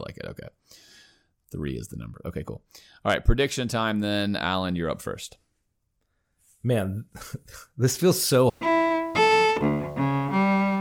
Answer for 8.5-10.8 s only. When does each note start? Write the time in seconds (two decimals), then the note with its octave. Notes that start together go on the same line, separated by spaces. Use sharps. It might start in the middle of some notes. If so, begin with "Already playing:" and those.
8.62 E4
9.15 A4
9.60 D2
9.97 C#3
10.31 G3